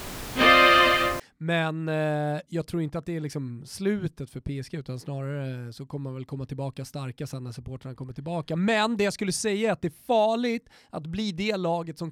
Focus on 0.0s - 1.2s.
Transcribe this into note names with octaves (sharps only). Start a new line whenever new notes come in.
C4 F4 C5 D5 D#5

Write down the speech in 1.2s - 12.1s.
Men eh, jag tror inte att det är liksom slutet för PSG, utan snarare så kommer man väl komma tillbaka starka sen när supportrarna kommer tillbaka. Men det jag skulle säga är att det är farligt att bli det laget som